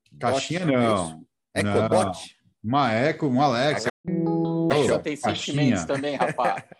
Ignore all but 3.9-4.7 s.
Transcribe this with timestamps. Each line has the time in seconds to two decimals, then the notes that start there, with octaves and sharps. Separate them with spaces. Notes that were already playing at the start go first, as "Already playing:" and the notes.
4.07 E3 F#3
4.26 G#4
4.45 E4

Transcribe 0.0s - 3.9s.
Caixinha Dot, não. Ecobot? Uma Eco, uma Alexa.